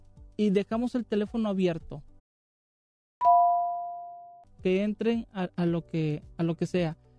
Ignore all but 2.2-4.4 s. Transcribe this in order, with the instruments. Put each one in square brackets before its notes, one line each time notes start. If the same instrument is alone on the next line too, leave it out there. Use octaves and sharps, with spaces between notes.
[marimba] F5 B5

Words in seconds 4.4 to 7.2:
que entren a, a lo que a lo que sea.